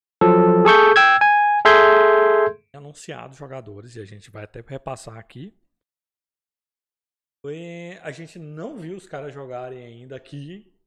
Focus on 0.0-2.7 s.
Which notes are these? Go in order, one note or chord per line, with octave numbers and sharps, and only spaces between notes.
F3 F#3 A4
G#4 A4 C#6 G6
G5 E6 G#6
G#5
G#4 A4 E5 C6 G6 G#6